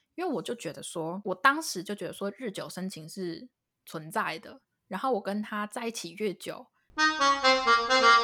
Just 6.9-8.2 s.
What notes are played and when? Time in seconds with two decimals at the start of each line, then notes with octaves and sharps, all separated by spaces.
6.99 D#4
7.20 C#4
7.44 C4
7.67 A#3
7.90 C4
8.02 A#3